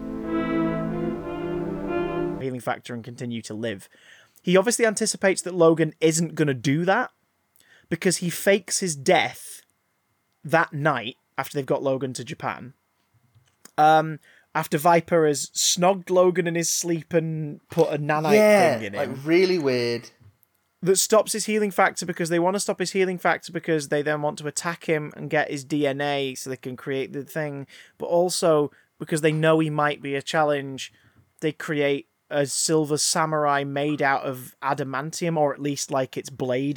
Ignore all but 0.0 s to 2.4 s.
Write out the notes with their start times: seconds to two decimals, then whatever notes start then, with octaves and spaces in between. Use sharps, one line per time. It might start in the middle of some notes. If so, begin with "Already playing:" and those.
Already playing: E3 A3 C4
0.23 E4
0.89 F4
1.22 E3 G3 D4 F4
1.88 F4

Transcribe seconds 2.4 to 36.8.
healing factor and continue to live. He obviously anticipates that Logan isn't going to do that because he fakes his death that night after they've got Logan to Japan. Um, after Viper has snogged Logan in his sleep and put a nanite yeah, thing in it. like really weird. that stops his healing factor because they want to stop his healing factor because they then want to attack him and get his DNA so they can create the thing, but also because they know he might be a challenge, they create a silver samurai made out of adamantium, or at least like its blade